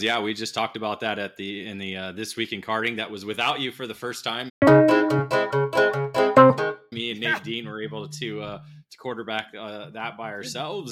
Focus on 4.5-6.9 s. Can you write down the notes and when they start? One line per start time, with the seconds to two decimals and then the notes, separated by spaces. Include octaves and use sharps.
4.62 C#4
4.67 C#3 D#4
4.88 G#3 C4 E4
5.10 C#3
5.31 G#3 C4 E4
5.53 C#3
5.73 G#3 C4 E4
5.93 C#3
6.14 G#3 C4 E4
6.36 C3 C4
6.58 D#3 G#3